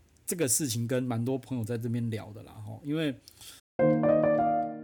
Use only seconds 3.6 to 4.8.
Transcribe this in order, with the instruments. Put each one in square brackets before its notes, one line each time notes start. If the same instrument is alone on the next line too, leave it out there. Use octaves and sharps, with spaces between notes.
[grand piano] D#3 A#3 C5
D5
D#5
D5
F5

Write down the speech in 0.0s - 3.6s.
这个事情跟蛮多朋友在这边聊的啦，吼，因为